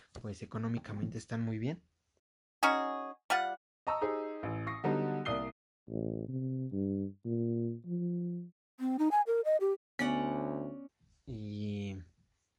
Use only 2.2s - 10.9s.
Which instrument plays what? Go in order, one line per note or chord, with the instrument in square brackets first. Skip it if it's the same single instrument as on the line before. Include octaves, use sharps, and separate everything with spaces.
[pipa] C#4 D#4 F#4 G#4
G3 F4 F#5
[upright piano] D#5 A5 A#5 C#6 D#6 E6
D#4 G4 G#4 C5
A1
C#6 D#6 A#6 C7
D3 F#3 G3 B3 D#4
C2 A#3 D5 D#6 C7 G7
[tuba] A1
C3
G2
A#2
F3
[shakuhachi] C4
D#4
G#5
A#4
D#5
G4
[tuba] D2 [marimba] B3 [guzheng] C#4 D5 F#5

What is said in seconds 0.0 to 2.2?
pues económicamente están muy bien